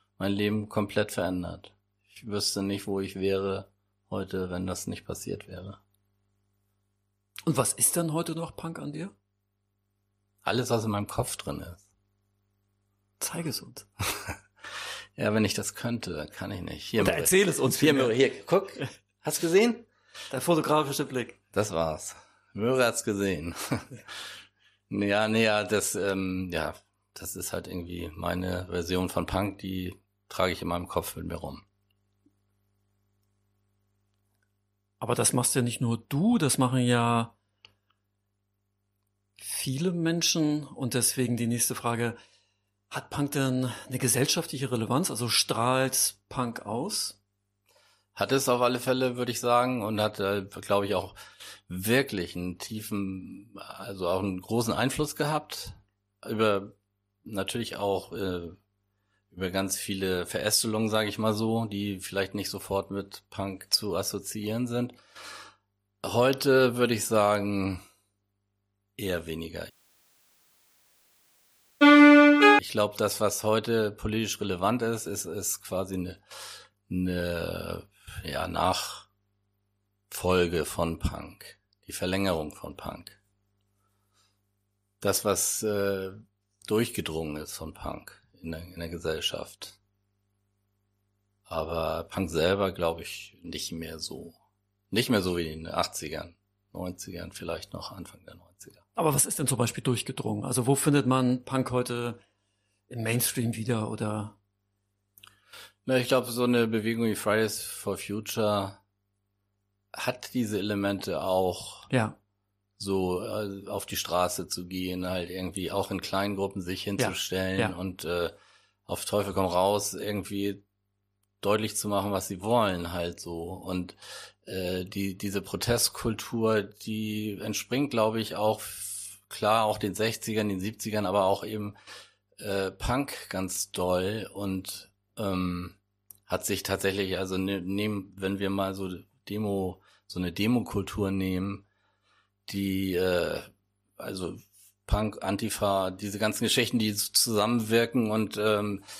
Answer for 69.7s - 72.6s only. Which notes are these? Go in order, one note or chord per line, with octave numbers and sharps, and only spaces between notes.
D4
G#4